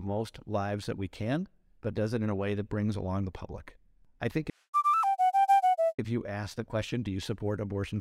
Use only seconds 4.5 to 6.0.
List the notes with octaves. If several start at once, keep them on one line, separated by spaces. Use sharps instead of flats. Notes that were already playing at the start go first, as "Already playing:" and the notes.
D6
D6
E6
G5
F#5
G5
G5
F#5
E5